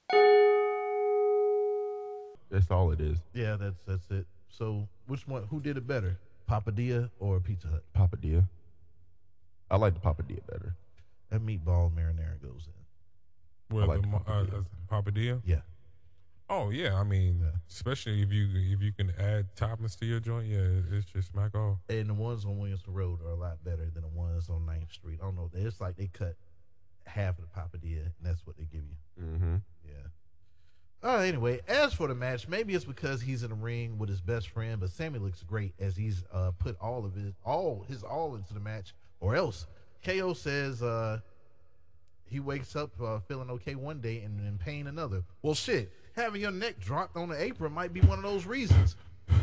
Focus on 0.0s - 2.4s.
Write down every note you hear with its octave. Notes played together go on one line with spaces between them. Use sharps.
G#4 F#5